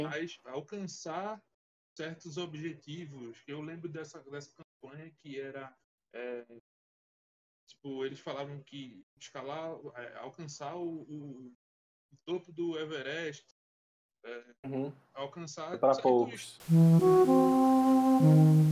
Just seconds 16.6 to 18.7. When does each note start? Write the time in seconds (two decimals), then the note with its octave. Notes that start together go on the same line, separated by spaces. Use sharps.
16.69 E3
17.00 F#4
17.26 C4
18.21 D#3